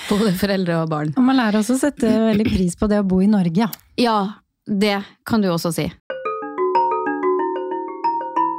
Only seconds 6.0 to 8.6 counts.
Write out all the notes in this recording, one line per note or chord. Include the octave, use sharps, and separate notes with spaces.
C5
A4
D4
F#4
C5 A#5
A4
D4
F#4
E4
C5
E4
G4
E4 A#5
C5
E4 B5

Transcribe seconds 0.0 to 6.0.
Både foreldre og barn. Og man lærer også å sette veldig pris på det å bo i Norge, ja. Ja, det kan du også si.